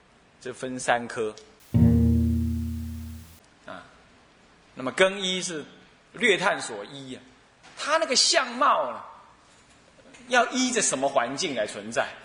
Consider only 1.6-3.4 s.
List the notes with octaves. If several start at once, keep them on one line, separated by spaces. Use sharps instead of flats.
E2 A#2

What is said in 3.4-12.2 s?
啊。那么更一是略探索一呀，他那个相貌呢，要依着什么环境来存在？